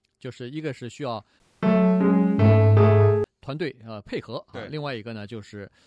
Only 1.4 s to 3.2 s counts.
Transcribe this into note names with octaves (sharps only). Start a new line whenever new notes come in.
F#3 A3
G#3 C#4
G#2 A3
A3 G#4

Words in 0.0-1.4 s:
就是一个是需要